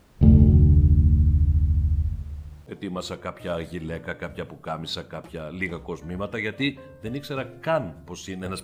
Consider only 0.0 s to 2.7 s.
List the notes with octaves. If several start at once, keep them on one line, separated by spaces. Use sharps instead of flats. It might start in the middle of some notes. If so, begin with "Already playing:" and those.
F1 D2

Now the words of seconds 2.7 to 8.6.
Ετοίμασα κάποια γυλαίκα, κάποια πουκάμισα, κάποια λίγα κοσμήματα, γιατί δεν ήξερα καν πώ είναι ένας